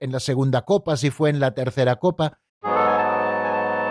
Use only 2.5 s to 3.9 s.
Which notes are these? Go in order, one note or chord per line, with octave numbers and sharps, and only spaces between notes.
G#2 F#3 B3 G#4
A4
G#5
A5
G#5
A5